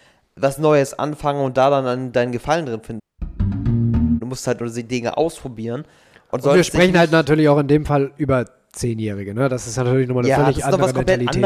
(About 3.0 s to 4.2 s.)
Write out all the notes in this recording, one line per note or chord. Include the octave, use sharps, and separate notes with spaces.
E4
G2 F#3
A1
A#2 D3
D#2 B3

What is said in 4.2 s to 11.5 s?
Du musst halt nur die Dinge ausprobieren. Und, Und wir sprechen halt natürlich auch in dem Fall über Zehnjährige, ne? Das ist natürlich nochmal eine ja, das völlig ist noch andere was komplett Mentalität.